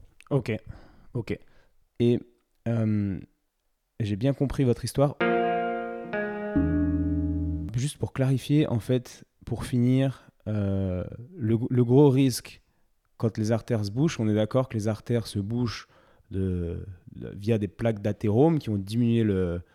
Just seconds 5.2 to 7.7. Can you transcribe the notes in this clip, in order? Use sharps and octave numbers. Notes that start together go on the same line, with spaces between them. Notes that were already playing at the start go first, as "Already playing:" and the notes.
F3 A#3
G#3
E2 C#4 D4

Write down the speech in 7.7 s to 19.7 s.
Juste pour clarifier, en fait, pour finir, euh, le, le, gros risque quand les artères se bouchent, on est d'accord que les artères se bouchent via des plaques d'athérome qui vont diminuer